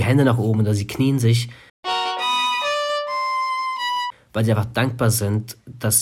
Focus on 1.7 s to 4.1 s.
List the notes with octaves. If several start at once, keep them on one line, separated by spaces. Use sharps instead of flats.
F#4 A#4
B5 D#6
D5
C6
B5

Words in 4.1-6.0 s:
weil sie einfach dankbar sind, dass